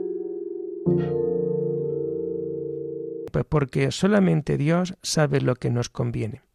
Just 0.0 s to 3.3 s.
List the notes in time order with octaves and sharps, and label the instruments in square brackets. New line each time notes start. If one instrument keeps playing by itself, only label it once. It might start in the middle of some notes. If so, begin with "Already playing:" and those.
Already playing: [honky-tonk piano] F#3 [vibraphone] E4 F4 G4 G#4
[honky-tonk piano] F2 D3 F3 [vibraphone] A4
[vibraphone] A#4
A4
A#4
A4
G4
E4